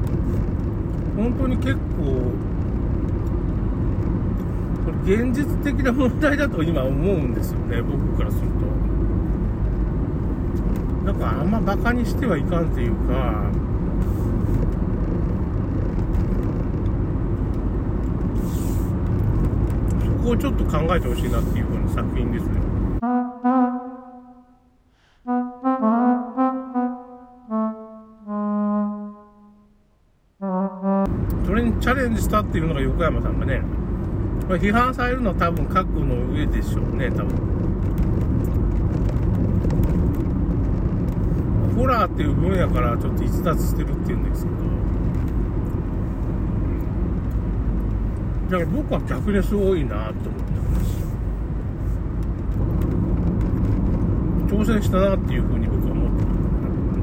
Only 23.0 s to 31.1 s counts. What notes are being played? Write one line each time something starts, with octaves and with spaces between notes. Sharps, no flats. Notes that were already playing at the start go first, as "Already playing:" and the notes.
A#3
B3
B3
C4
B3
B3
C4
A3
A#3
B3
C4
B3
A3
G#3
G3
F#3
G3
G3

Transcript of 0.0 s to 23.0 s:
本当に結構現実的な問題だと今思うんですよね僕からすると。なんかあんまバカにしてはいかんっていうか、そこをちょっと考えてほしいなっていう風な作品ですね。